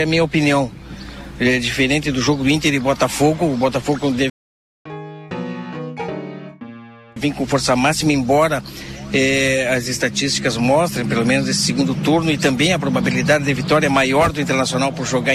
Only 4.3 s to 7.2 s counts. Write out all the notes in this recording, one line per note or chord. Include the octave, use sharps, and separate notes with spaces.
D#3 G#4
B2 F3 F#3 B3
D#3 B3
F3 A#4 G5 G#5 C#7
D3 F#3 G3 A3 D#4
A#2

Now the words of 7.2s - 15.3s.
vir com força máxima, embora eh, as estatísticas mostrem, pelo menos esse segundo turno, e também a probabilidade de vitória é maior do Internacional por jogar